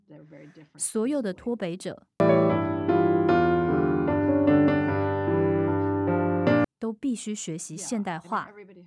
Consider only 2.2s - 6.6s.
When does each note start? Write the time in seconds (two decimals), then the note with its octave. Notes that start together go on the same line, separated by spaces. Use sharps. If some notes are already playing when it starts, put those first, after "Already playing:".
Already playing: A2 E3 G3 D5 E5
2.29 C#5
2.50 G2 E4
2.88 E3 G3 F4
3.28 E2 F4
3.68 D3 G3
4.08 G2 D4
4.28 C#4
4.47 D3 G3 D4
4.68 D4
4.88 G2
5.27 E3 G3
5.68 G2
6.07 F3
6.47 A#2 D4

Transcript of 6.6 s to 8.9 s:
都必须学习现代化，